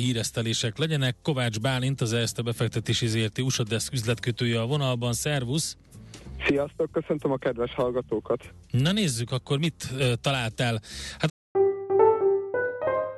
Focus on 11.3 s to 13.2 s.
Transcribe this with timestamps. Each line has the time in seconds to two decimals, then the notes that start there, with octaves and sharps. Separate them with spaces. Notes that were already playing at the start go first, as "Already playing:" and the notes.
11.55 G4
11.90 G4
11.99 A4
12.21 G4
12.54 B4
12.82 D#5
12.87 C5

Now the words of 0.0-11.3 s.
híresztelések legyenek. Kovács Bálint, az ESZTE befektetési ZRT USA Desk üzletkötője a vonalban. Szervusz! Sziasztok, köszöntöm a kedves hallgatókat! Na nézzük akkor, mit uh, találtál. Hát